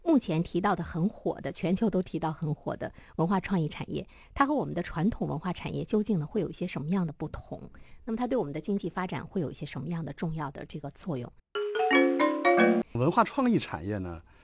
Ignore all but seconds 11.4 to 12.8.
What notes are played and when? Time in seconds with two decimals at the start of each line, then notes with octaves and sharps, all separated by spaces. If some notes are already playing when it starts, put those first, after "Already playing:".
11.55 G#4
11.75 A4 F#5
11.91 C#4 F4 C5
12.20 D#4 D5 C6
12.45 F4 C#5 F5
12.57 F#3 A3 A#3 F4 B4 D5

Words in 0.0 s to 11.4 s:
目前提到的很火的，全球都提到很火的文化创意产业，它和我们的传统文化产业究竟呢会有一些什么样的不同？那么它对我们的经济发展会有一些什么样的重要的这个作用？